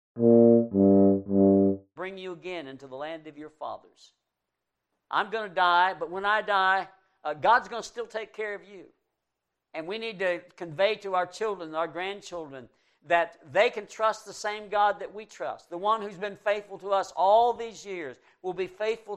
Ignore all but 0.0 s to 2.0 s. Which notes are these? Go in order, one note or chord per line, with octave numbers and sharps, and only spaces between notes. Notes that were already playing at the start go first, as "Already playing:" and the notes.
A#2
G2
G2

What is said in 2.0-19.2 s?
bring you again into the land of your fathers. I'm going to die, but when I die, uh, God's going to still take care of you. And we need to convey to our children, our grandchildren, that they can trust the same God that we trust. The one who's been faithful to us all these years will be faithful